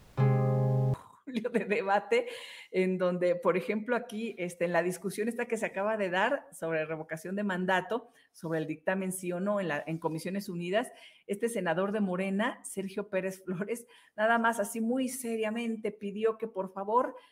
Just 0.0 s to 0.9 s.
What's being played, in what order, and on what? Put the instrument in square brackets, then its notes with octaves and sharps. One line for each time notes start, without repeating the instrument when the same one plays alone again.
[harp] C3 G#3